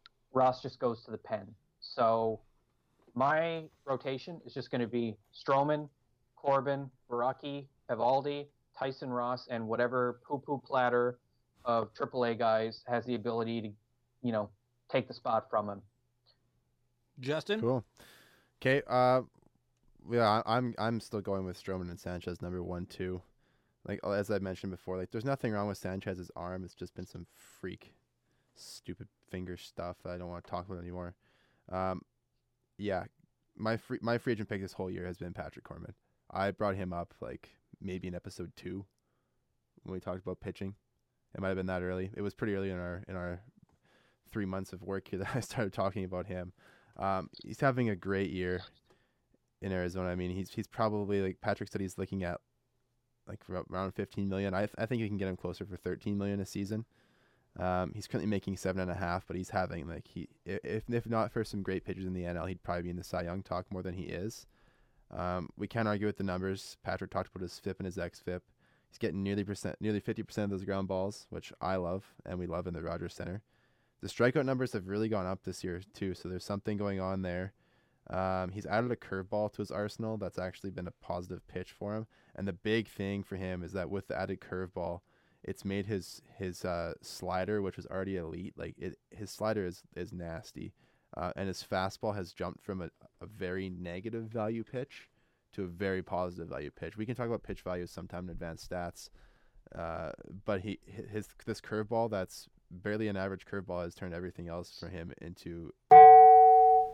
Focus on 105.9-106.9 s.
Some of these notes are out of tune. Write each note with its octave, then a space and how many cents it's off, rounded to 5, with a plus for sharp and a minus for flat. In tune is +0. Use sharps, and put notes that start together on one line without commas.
A4 +30 F#5 +15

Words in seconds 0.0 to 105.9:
Ross just goes to the pen. So my rotation is just going to be Stroman, Corbin, Borucki, Eovaldi, Tyson Ross, and whatever poo poo platter of AAA guys has the ability to, you know, take the spot from him. Justin? Cool. Okay. Uh, yeah, I- I'm I'm still going with Stroman and Sanchez number one, two. Like as I mentioned before, like there's nothing wrong with Sanchez's arm. It's just been some freak, stupid finger stuff that I don't want to talk about anymore. Um, yeah, my free my free agent pick this whole year has been Patrick Corbin. I brought him up like maybe in episode two when we talked about pitching. It might have been that early. It was pretty early in our in our three months of work here that I started talking about him. Um, he's having a great year in Arizona. I mean, he's he's probably like Patrick said he's looking at like around 15 million. I I think you can get him closer for 13 million a season. Um, he's currently making seven and a half, but he's having like he if if not for some great pitchers in the NL, he'd probably be in the Cy Young talk more than he is. Um, we can't argue with the numbers. Patrick talked about his FIP and his xFIP. He's getting nearly percent, nearly 50 percent of those ground balls, which I love and we love in the Rogers Center. The strikeout numbers have really gone up this year too, so there's something going on there. Um, he's added a curveball to his arsenal. That's actually been a positive pitch for him. And the big thing for him is that with the added curveball, it's made his his uh, slider, which was already elite, like it, his slider is is nasty, uh, and his fastball has jumped from a, a very negative value pitch to a very positive value pitch. We can talk about pitch values sometime in advanced stats, uh, but he his this curveball that's barely an average curveball has turned everything else for him into